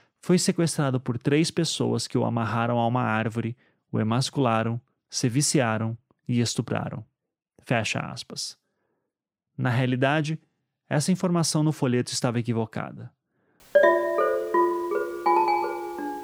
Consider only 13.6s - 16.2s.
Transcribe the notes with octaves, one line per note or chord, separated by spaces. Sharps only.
D5
F4 E5
A4 C5
F4
G#4 B4
F4 G#5
A5
G#5
G#4 B4
D4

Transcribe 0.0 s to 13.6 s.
foi sequestrado por três pessoas que o amarraram a uma árvore, o emascularam, se viciaram e estupraram. Fecha aspas. Na realidade, essa informação no folheto estava equivocada.